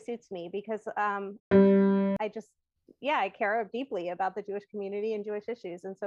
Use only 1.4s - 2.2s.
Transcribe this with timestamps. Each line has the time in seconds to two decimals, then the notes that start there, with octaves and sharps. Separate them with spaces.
1.51 G3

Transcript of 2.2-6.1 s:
I just yeah, I care deeply about the Jewish community and Jewish issues, and so